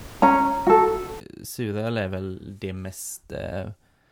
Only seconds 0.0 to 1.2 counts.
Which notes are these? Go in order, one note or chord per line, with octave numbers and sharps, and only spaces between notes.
C#4 A#5
F#4 A4